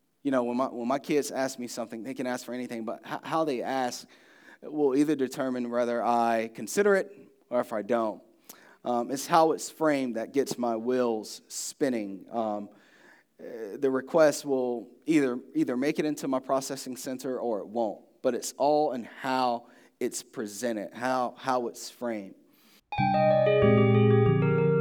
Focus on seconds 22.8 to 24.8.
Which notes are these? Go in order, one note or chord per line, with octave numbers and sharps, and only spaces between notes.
G#5
C3 G3 D4 G5
D#5
D5
G#4
A#2 G#3 C4 G4
G4
G#4
G4
D3 F3 C4 G4
A#4
A#4